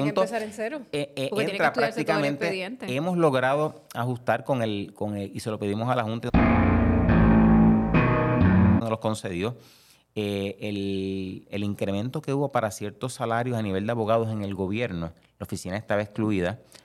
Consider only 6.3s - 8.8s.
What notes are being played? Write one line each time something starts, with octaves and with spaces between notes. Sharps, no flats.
A#1 F2 A2
A1 G#2
B2 D#3
F#2 A2